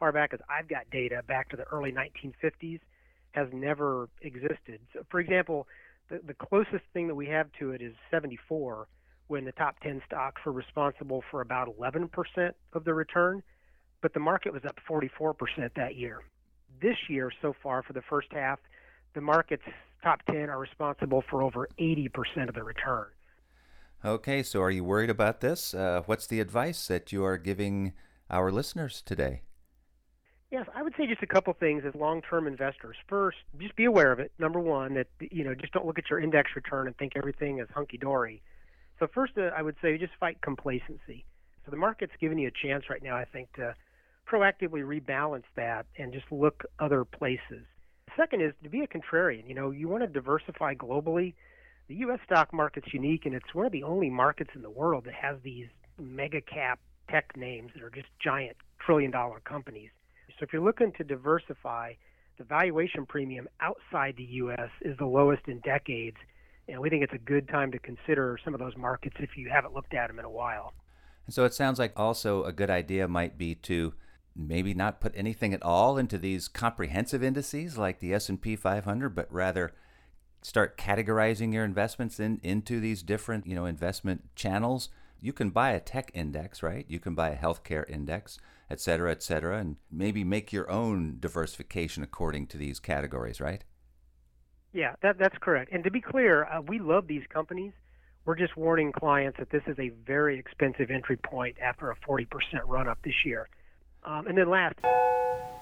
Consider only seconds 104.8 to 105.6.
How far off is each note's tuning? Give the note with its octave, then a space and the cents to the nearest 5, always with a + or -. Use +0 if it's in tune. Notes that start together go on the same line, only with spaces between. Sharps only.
B4 +25 F#5 +0 A5 -45